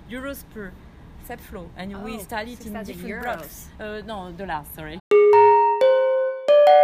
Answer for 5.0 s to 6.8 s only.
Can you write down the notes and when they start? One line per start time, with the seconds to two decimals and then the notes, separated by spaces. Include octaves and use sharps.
5.11 G#4
5.33 A#5
5.81 C5
6.48 D5
6.67 F#5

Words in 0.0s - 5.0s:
euros per sap flow. And we Oh, install it in different euros. blocks. Uh, no, dollars, sorry.